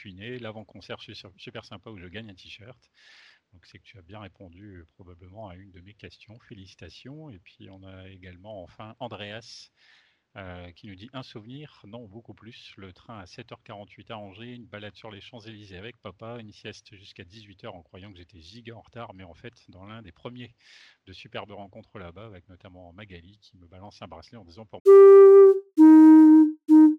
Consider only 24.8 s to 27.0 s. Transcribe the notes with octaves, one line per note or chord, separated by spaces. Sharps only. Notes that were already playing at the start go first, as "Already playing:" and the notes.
G4
D#4
D#4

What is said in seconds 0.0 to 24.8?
suis né, l'avant-concert super sympa où je gagne un t-shirt. Donc c'est que tu as bien répondu euh, probablement à une de mes questions. Félicitations. Et puis on a également enfin Andreas euh, qui nous dit un souvenir, non, beaucoup plus. Le train à 7h48 à Angers, une balade sur les Champs-Élysées avec papa, une sieste jusqu'à 18h en croyant que j'étais giga en retard, mais en fait, dans l'un des premiers de superbes rencontres là-bas, avec notamment Magali qui me balance un bracelet en disant pour